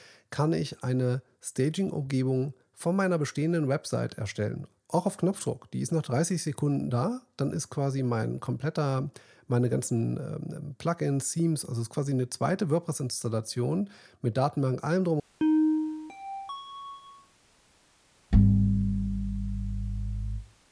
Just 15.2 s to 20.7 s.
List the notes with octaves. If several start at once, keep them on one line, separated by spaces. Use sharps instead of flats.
D#4
G5
C#6
G#1 G3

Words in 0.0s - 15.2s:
kann ich eine Staging-Umgebung von meiner bestehenden Website erstellen. Auch auf Knopfdruck. Die ist nach 30 Sekunden da. Dann ist quasi mein kompletter, meine ganzen ähm, Plugins, Themes, also ist quasi eine zweite WordPress-Installation mit Datenbank, allem drum